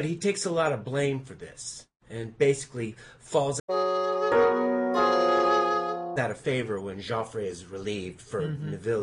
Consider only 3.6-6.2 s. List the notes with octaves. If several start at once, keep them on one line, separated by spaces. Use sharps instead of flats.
F#3 G#4
B3 A#4 B4 C#5
F3 F4 G#4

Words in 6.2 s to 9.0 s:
out of favor when Joffre is relieved for Mm-hmm. Nivelle